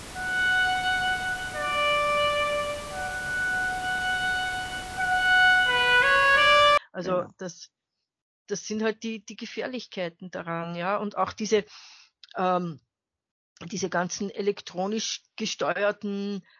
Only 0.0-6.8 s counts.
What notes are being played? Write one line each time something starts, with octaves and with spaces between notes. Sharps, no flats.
F#5
D5
F#5
F#5
B4
C#5
D5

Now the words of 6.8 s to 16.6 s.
Also, genau. das, das sind halt die, die Gefährlichkeiten daran, ja. Und auch diese, ähm, diese ganzen elektronisch gesteuerten